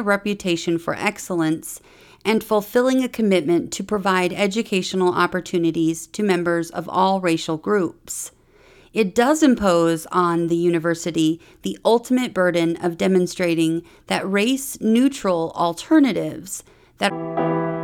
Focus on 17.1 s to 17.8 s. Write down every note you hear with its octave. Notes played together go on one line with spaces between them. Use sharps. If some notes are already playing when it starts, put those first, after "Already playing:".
Already playing: E3 B3 E4 G4
E3 B3 E4 G4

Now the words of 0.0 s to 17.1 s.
reputation for excellence and fulfilling a commitment to provide educational opportunities to members of all racial groups. It does impose on the university the ultimate burden of demonstrating that race neutral alternatives that